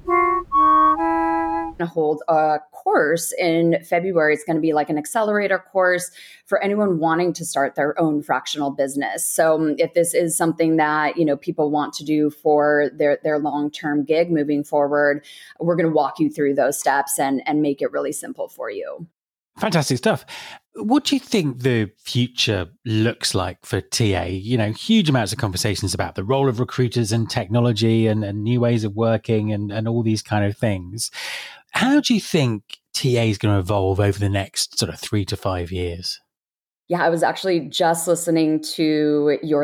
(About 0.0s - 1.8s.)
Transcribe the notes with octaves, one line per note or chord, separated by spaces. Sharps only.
F4 F#4
D#4 C#6
E4 G#5